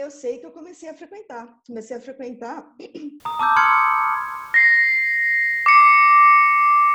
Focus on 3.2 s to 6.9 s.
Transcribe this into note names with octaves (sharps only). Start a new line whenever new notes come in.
A#5 D#6
A5 D6 E6 G6
B5 C6 D#6 F6 G#6 C#7
A#6 C7
D6 C#7